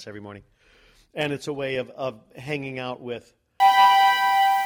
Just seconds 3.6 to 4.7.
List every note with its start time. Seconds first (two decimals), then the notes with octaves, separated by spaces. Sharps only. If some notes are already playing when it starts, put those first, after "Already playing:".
Already playing: G5 B5